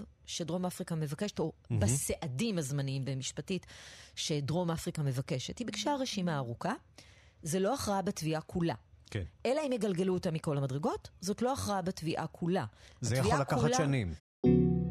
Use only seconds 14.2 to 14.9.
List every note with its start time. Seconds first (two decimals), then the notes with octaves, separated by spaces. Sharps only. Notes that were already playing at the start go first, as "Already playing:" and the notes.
14.44 D#2 C#3 F3 B3 F#4